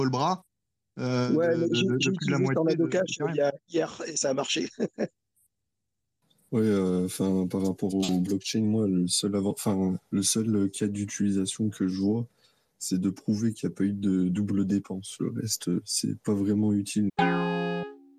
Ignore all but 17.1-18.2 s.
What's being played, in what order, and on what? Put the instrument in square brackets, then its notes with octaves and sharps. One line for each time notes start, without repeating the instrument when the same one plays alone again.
[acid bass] F3 [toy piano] C#4 F4 G5 [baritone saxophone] G#4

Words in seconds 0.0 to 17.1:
le bras euh, Ouais, de, j'ai de- de j'ai plus de la moitié. De- Cash de- il y a- hier et ça a marché. Euh, enfin, par rapport au blockchain, moi, le seul avant, enfin, le seul cas d'utilisation que je vois, c'est de prouver qu'il n'y a pas eu de double dépense. Le reste, c'est pas vraiment utile.